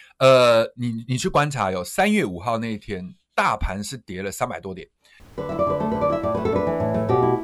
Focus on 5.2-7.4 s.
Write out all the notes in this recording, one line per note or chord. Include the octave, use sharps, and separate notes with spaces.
D3 B4
E4 E5
D5
D3 B4
A3 A4
D3 B4
D5
E4 E5
A2 D5
A3 B4
A4
D4 B4
E3
A2
A3
B2 G4
E4